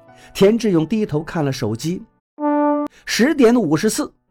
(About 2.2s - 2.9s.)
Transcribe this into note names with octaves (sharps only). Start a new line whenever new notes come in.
D4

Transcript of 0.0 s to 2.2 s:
田志勇低头看了手机，